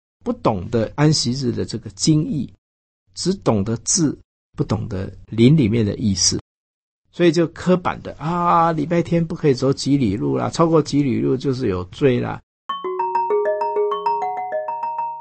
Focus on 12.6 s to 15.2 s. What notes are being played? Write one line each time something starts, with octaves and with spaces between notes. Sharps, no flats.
C#6
F#4
A#5
A#5
G#4
D#5
A#5
G#4
C#6
A#5
F#5
F#5
D#5
A#5
A#5
A#5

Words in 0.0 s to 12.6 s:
不懂得安息日的这个经义，只懂得字，不懂得灵里面的意思，所以就刻板的啊，礼拜天不可以走几里路啦，超过几里路就是有罪啦。